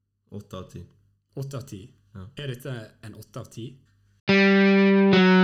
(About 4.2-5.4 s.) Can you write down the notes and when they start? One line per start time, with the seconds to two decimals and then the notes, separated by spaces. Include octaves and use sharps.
4.29 G3
5.13 F#3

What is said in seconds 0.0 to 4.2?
Åtte av ti. 8 av 10, Ja. er dette en 8 av 10?